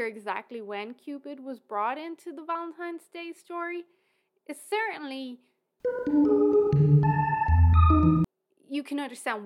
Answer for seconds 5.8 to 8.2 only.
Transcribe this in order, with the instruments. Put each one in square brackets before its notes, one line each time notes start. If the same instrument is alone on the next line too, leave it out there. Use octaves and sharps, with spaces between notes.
[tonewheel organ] B4
D4
G#4
G#4
D3
A5
E2
D#6
D#4
E3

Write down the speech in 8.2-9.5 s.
you can understand